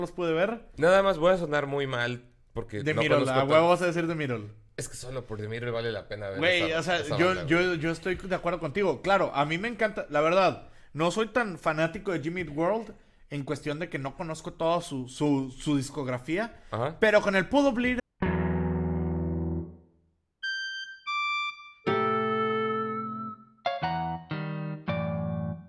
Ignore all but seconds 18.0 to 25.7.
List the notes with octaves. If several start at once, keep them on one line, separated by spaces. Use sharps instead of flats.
E2 F#3
G6
D6
A2 C3 A3 G4 A4 A#4 E6
C#5 F5
E2 E3 F#5 A#5
D#3 G3
F#2 A2 E3 D5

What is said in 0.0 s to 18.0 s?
los pude ver. Nada más voy a sonar muy mal porque De no Mirol, a huevo vas a decir de Mirol. Es que solo por The Mirror vale la pena ver Güey, o sea, yo, banda, yo, yo estoy de acuerdo contigo. Claro, a mí me encanta, la verdad, no soy tan fanático de Jimmy World en cuestión de que no conozco toda su, su, su discografía. Ajá. Pero con el Pudo Bleed